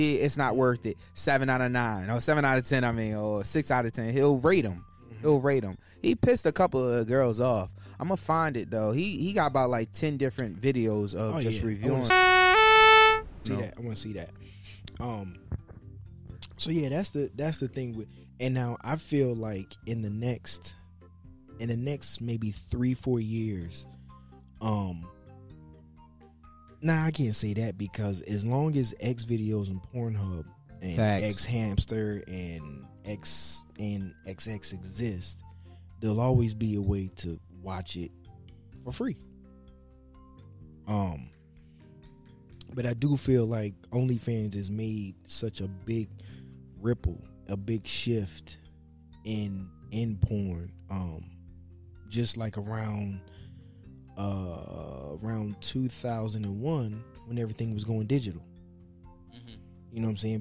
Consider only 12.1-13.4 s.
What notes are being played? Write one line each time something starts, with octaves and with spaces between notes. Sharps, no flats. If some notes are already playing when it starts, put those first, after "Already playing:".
Already playing: F#4
A4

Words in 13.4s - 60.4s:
see them. that I want to see that um so yeah that's the that's the thing with and now I feel like in the next in the next maybe three four years um nah I can't say that because as long as X videos and Pornhub and Facts. X Hamster and X and XX exist there'll always be a way to watch it for free um but I do feel like OnlyFans has made such a big ripple, a big shift in in porn. Um, just like around uh around 2001 when everything was going digital. You know what I'm saying?